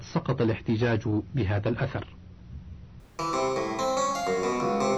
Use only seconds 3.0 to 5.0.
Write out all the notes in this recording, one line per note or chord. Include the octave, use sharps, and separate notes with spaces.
E3
C3
A2
C4
C#4
F5
F#2
B2
C#2
C3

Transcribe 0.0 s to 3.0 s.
سقط الاحتجاج بهذا الأثر.